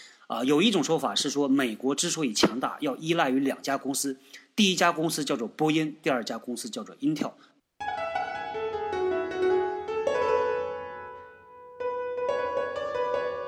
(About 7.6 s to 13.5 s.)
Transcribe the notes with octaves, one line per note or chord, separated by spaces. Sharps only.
G#5
F#5
E5
F#5
G#5
A4
G#4
F#4
E4
F#4
F#4
G#4
A4
C#5
B4
A4
B4
B4
B4
C#5
B4
C#5
D5
B4
C#5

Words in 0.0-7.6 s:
啊，有一种说法是说，美国之所以强大，要依赖于两家公司，第一家公司叫做波音，第二家公司叫做 Intel。